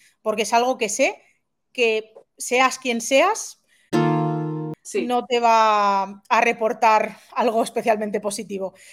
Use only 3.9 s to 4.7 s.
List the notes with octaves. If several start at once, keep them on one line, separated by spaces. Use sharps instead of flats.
D#3 A#3 F4 A4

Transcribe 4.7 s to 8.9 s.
no te va a reportar algo especialmente positivo.